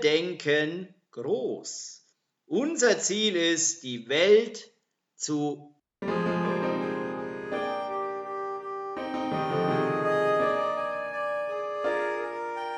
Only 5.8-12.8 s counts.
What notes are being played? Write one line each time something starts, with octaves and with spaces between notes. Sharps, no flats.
G3
F3 G#3 G#4
F3 G#3
G3 A#3 C5
C4 D#4
G#4
G#4
A#3 D4 G5
G4
G4
G4
C4 D#4 G5
C4 D#4
D#3 G3 D#5
D3 F3
C3 D#3 G#4
D#5
A#3 D4 D5
G#5
D5
G#4
D4 F4 A#4
A#4
G5